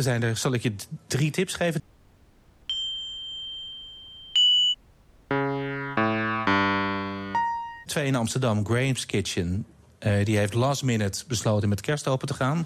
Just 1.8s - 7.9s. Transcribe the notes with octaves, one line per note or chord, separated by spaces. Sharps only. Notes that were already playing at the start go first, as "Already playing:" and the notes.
G7
F#7
C#3
A2
G2
A#5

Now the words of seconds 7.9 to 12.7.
Twee in Amsterdam, Graham's Kitchen. Die heeft last minute besloten met kerst open te gaan.